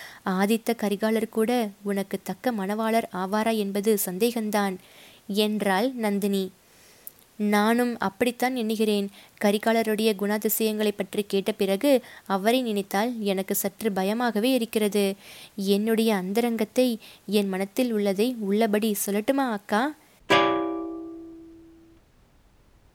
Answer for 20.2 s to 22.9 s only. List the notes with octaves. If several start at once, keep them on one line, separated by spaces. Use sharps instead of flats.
E4 G4 C#5 D5 F5 G#5